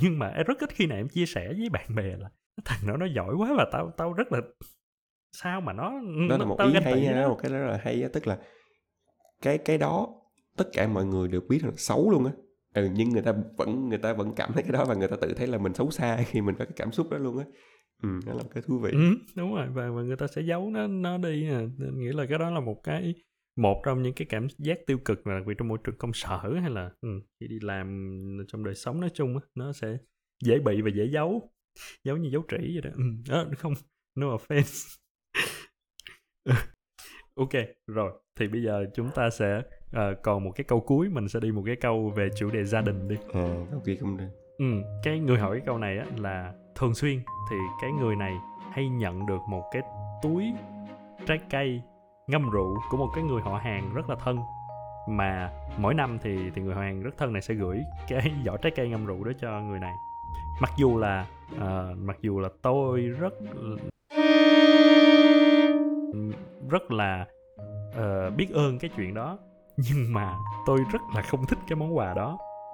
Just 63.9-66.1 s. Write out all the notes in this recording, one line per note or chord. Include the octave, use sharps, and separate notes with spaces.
D4 D#4